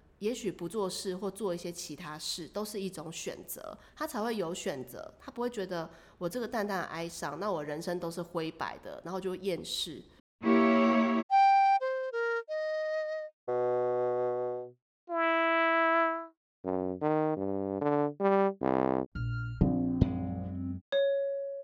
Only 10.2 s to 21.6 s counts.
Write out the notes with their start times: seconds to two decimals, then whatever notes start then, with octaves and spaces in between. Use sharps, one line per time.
10.43 A#3 E4 G4 C#5
11.31 G5
11.81 C5
12.12 A#4
12.49 D#5
13.48 B2
15.10 E4
16.65 F#2
17.01 D#3
17.37 G2
17.81 D3
18.21 G3
18.62 C2
19.15 A#1 F6
19.61 A#1 C4 D#4
20.01 F#2 G#3
20.92 C#5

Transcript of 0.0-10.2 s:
也许不做事或做一些其他事都是一种选择，他才会有选择，他不会觉得我这个淡淡的哀伤，那我人生都是灰白的，然后就厌世